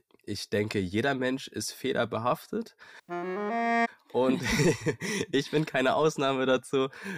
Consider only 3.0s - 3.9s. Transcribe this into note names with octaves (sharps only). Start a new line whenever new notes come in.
F3
F#3
G#3
A#3